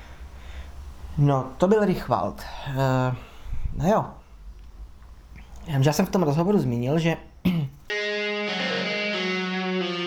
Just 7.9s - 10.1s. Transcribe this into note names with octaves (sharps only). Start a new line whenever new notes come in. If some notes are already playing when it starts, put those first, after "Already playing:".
Already playing: G#3
F#3
C4
A#3
G#3
F#3
F3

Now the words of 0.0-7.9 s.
No, to byl Richwald. Uh, no jo. Já jsem v tom rozhovoru zmínil, že